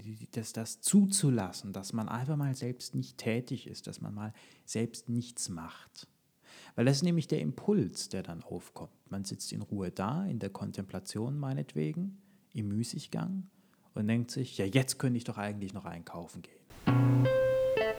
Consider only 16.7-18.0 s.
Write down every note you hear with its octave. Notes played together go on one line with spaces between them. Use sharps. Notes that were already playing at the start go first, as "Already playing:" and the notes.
B2 C#4
C5
A4 E5